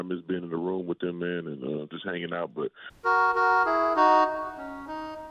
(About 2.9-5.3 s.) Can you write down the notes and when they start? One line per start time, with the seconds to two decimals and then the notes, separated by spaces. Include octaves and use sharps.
3.04 F#4 A#4
3.35 F#4 A#4
3.65 E4 G#4
3.96 D#4 F#4
4.58 C#4
4.87 D#4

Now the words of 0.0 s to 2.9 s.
I miss being in the room with them, man, and uh, just hanging out. But